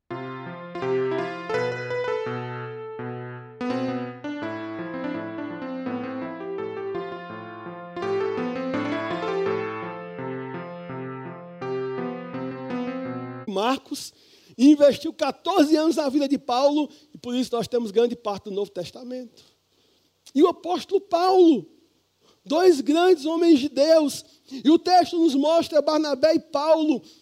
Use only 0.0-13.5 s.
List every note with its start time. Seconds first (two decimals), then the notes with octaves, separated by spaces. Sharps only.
0.11 C3 F4
0.46 F3
0.75 F4
0.82 C3 G4
1.11 E4
1.18 F3 F4
1.49 A4
1.54 B2 B4
1.72 B4
1.90 B4
2.04 B4
2.08 A4
2.26 B2
2.99 B2
3.61 B3
3.70 B2 C4
3.88 B3
4.24 D4
4.42 A2 E4
4.79 F3
4.94 C4
5.04 D4
5.14 A2 E4
5.38 D4
5.50 F3
5.62 C4
5.86 A2 B3
6.03 C4
6.22 F3 E4
6.40 G4
6.58 A2 A4
6.77 G4
6.95 F3 F4
7.12 F4
7.30 A2
7.66 F3
7.96 F4
8.02 A2 G4
8.20 A4
8.37 F3 B3
8.55 C4
8.73 A2 D4
8.85 D4
8.92 E4
9.10 F3 F4
9.22 A4
9.28 G4
9.46 A2 A4
9.82 F3
10.18 C3
10.54 F3
10.89 C3
11.25 F3
11.61 C3 G4
11.98 F3 B3
12.33 C3 C4
12.51 C4
12.70 F3 B3
12.87 C4
13.05 B2